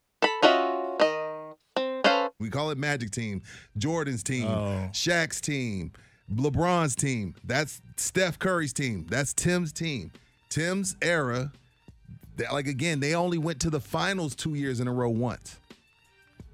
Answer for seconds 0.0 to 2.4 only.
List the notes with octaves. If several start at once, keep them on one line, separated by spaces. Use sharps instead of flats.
A4 B5
C#4 F4 F#4 D#5 E5
D#3 D#5
C4
C#4 A4 B4 C5 F5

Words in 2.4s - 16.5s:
We call it Magic team, Jordan's team, Oh. Shaq's team, LeBron's team. That's Steph Curry's team. That's Tim's team. Tim's era. Like again, they only went to the finals two years in a row once.